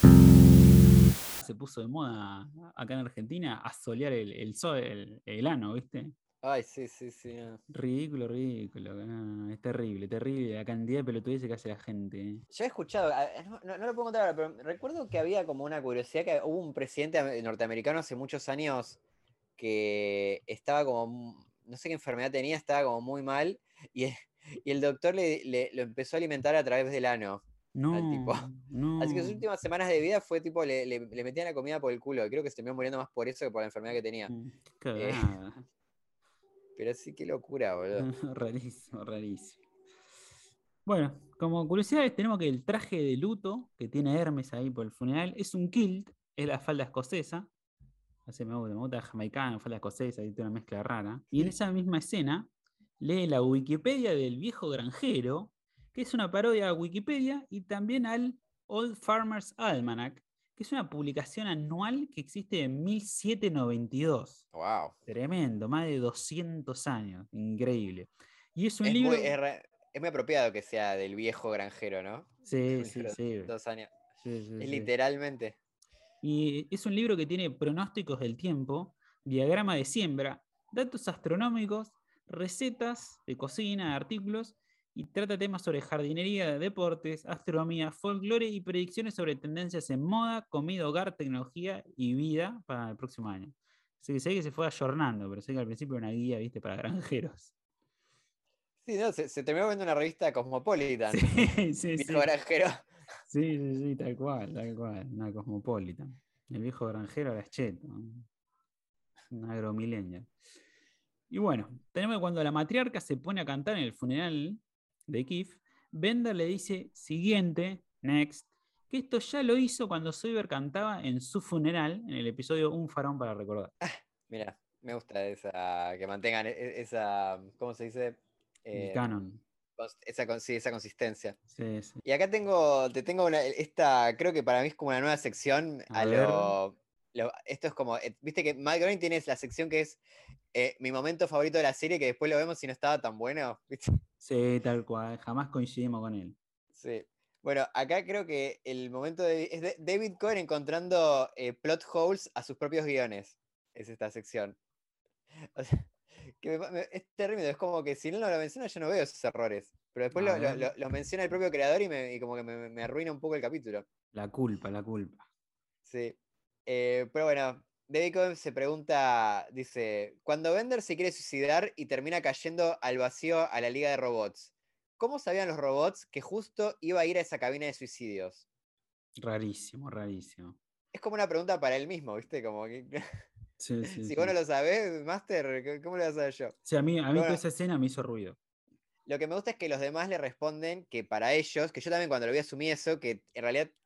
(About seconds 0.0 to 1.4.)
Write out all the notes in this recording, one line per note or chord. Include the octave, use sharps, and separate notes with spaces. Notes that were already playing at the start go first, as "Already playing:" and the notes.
C2 F2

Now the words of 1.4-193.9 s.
se puso de moda acá en Argentina a solear el, el, sol- el, el ano, ¿viste? Ay, sí, sí, sí. no. Ridículo, ridículo. no, no, es terrible, terrible la cantidad de pelotudeces que hace la gente. ¿eh? Yo he escuchado, a- no, no- no lo puedo contar ahora, pero recuerdo que había como una curiosidad que hubo un presidente ame- norteamericano hace muchos años que estaba como, no sé qué enfermedad tenía, estaba como muy mal y, el- y el doctor le, le- lo empezó a alimentar a través del ano. No, tipo. no. Así que sus últimas semanas de vida fue tipo, le, le- le metían la comida por el culo. Creo que se terminó muriendo más por eso que por la enfermedad que tenía. Mm, qué cagada. Pero sí, qué locura, boludo. rarísimo, rarísimo. Bueno, como curiosidades tenemos que el traje de luto que tiene Hermes ahí por el funeral es un kilt, es la falda escocesa. Así me gusta, me gusta jamaicana, falda escocesa, tiene una mezcla rara. Y en esa misma escena lee la Wikipedia del viejo granjero, que es una parodia a Wikipedia y también al Old Farmer's Almanac, que es una publicación anual que existe en 1792. Wow. Tremendo, más de 200 años, increíble. Y es un Es libro. muy, es, re- es muy apropiado que sea del viejo granjero, ¿no? Sí, sí, sí. 200 años. sí, sí, Es sí. literalmente. Y es un libro que tiene pronósticos del tiempo, diagrama de siembra, datos astronómicos, recetas de cocina, artículos, y trata temas sobre jardinería, deportes, astronomía, folclore y predicciones sobre tendencias en moda, comida, hogar, tecnología y vida para el próximo año. Así que sé que se fue ayornando, pero sé que al principio era una guía, viste, para granjeros. Sí, no, se, se terminó viendo una revista Cosmopolitan. Sí, sí, sí. Viejo granjero. Sí, sí, sí, tal cual, tal cual. Una cosmopolita. El viejo granjero era cheto. Un agromillennial. Y bueno, tenemos que cuando la matriarca se pone a cantar en el funeral de Kif, Bender le dice siguiente, next, que esto ya lo hizo cuando Soyber cantaba en su funeral en el episodio Un farón para recordar. Mira, me gusta esa, que mantengan e- e- esa, ¿cómo se dice? El Eh, canon. esa, sí, esa consistencia. Sí, sí. Y acá tengo, te tengo una, esta, creo que para mí es como una nueva sección A a, lo, lo- esto es como, eh, viste que Matt Groening tiene la sección que es eh, mi momento favorito de la serie, que después lo vemos y no estaba tan bueno, ¿viste? Sí, tal cual. Jamás coincidimos con él. Sí. Bueno, acá creo que el momento de, es de David Cohen encontrando eh, plot holes a sus propios guiones. Es esta sección. O sea, que me pa- me- es terrible, es como que si no lo menciona yo no veo esos errores. Pero después A lo, lo- ver. lo- los menciona el propio creador y, me, y como que me arruina un poco el capítulo. La culpa, la culpa. Sí. Eh, pero bueno, David Cohen se pregunta, dice, cuando Bender se quiere suicidar y termina cayendo al vacío a la liga de robots, ¿cómo sabían los robots que justo iba a ir a esa cabina de suicidios? Rarísimo, rarísimo. Es como una pregunta para él mismo, ¿viste? Como que... Sí, sí, Si sí. vos no lo sabés, Master, ¿cómo- ¿cómo lo vas a saber yo? Sí, a mí, a mí Bueno. toda esa escena me hizo ruido. Lo que me gusta es que los demás le responden que para ellos, que yo también cuando lo vi asumí eso, que en realidad